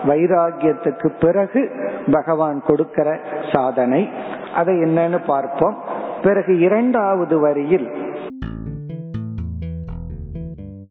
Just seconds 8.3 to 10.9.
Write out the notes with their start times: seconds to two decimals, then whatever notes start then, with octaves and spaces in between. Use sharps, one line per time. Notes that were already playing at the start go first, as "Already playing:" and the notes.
Already playing: C4
8.42 A1
8.66 D3
8.89 E3
9.14 A2
9.38 E2
9.62 E3
9.87 E1
10.10 D2
10.35 E3
10.58 G2